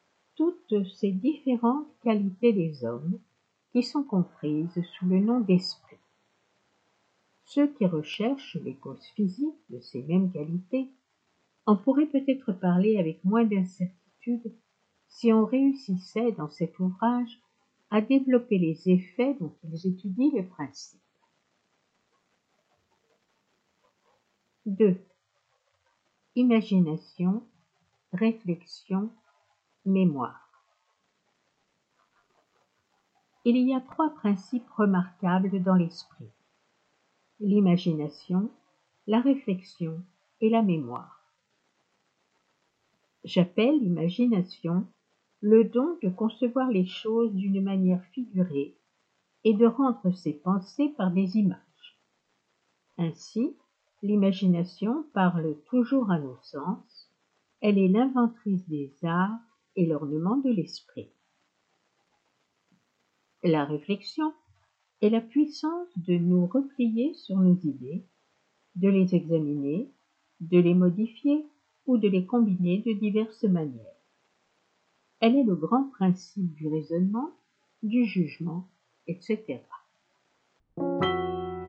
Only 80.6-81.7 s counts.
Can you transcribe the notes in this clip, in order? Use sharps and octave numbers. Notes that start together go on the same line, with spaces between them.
F3 C#4
F2 F#4 E6 B6 G7